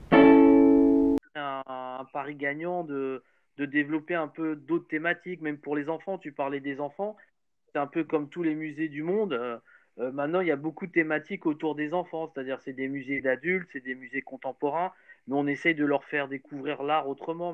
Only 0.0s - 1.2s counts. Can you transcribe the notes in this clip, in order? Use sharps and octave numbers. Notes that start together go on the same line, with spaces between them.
C#4 E4 A4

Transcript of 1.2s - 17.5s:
un, pari gagnant de de développer un peu d'autres thématiques, même pour les enfants. Tu parlais des enfants, c'est un peu comme tous les musées du monde. Euh, euh, maintenant, il y a beaucoup de thématiques autour des enfants, c'est-à-dire c'est des musées d'adultes, c'est des musées contemporains, mais on essaye de leur faire découvrir l'art autrement.